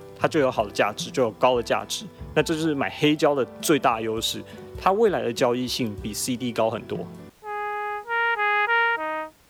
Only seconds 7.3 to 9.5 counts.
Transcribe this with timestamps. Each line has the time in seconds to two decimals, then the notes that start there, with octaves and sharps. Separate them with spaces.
7.45 G#4
8.06 A#4
8.37 G#4
8.68 A#4
8.98 D#4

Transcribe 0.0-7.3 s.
它就有好的价值，就有高的价值。那这就是买黑胶的最大优势，它未来的交易性比 CD 高很多。